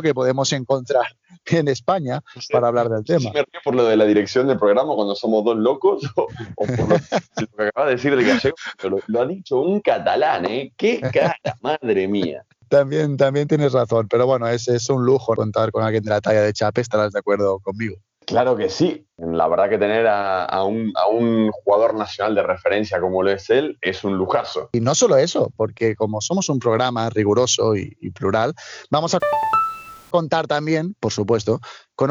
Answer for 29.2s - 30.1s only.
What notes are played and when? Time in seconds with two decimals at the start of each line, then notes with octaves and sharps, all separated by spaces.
29.22 D5
29.33 A5
29.43 A5
29.53 E6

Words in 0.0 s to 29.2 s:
que podemos encontrar en España para hablar del tema. me río por lo de la dirección del programa cuando somos dos locos o, por lo, que acaba de decir el gallego, pero lo, lo, ha dicho un catalán, ¿eh? ¡Qué cara, madre mía! También, también tienes razón, pero bueno, es, es un lujo contar con alguien de la talla de Chape, estarás de acuerdo conmigo. Claro que sí. La verdad que tener a, un, jugador nacional de referencia como lo es él es un lujazo. Y no solo eso, porque como somos un programa riguroso y, plural, vamos a